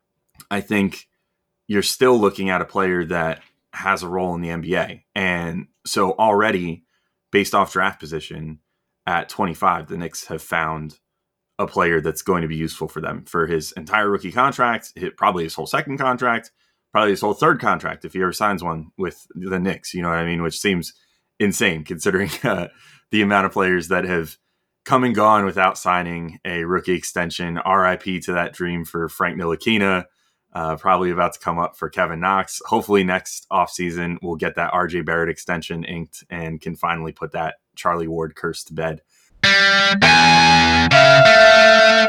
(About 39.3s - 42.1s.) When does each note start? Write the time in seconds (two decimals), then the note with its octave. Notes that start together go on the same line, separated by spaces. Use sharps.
39.44 G3
40.02 E2 G#5
40.92 C#3 E5 F5
41.26 A3